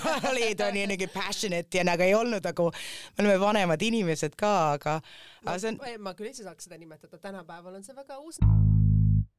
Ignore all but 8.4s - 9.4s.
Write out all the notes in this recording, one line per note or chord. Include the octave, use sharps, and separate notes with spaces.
G#1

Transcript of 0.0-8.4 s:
oli, ta on nii nagu passionate ja nagu ei olnud nagu, me oleme vanemad inimesed ka, aga, aga see on no, ma küll ise saaks seda nimetada, tänapäeval on see väga uus